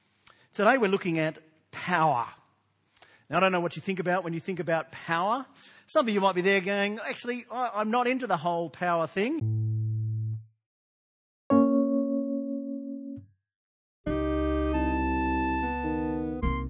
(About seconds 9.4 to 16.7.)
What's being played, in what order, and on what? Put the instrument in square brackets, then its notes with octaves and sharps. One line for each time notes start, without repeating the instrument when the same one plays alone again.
[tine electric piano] A2
[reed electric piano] A#3 C#4 C#5
[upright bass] C#2 [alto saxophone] D#4 [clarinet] G4
[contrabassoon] C2 [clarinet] A5
[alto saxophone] B3
[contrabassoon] D#3
[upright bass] C2 D#4 [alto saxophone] A#3 [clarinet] C6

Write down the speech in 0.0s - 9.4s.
Today we're looking at power. Now I don't know what you think about when you think about power. Some of you might be there going, actually, I'm not into the whole power thing,